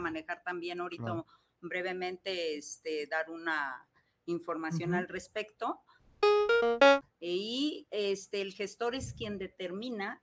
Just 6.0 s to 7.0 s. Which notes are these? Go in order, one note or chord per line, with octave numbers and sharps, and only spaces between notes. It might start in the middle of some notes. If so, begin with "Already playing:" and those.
G#4
A#4
A#3
C#4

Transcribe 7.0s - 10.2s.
Y este, el gestor es quien determina